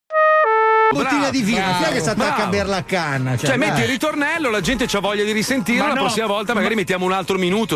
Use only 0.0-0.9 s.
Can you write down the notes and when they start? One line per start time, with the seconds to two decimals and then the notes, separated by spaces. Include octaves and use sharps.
0.13 D#5
0.45 A4